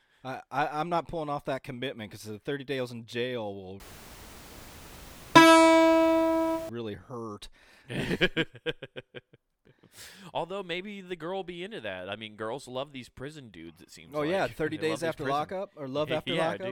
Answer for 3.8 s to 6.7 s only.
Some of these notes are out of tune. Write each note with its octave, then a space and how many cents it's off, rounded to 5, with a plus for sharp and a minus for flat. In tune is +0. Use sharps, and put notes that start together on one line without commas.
E4 -20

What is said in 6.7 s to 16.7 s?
really hurt. Although maybe the girl will be into that. I mean, girls love these prison dudes. It seems. Oh like. yeah, 30 They days after lockup or love after Yeah, lockup.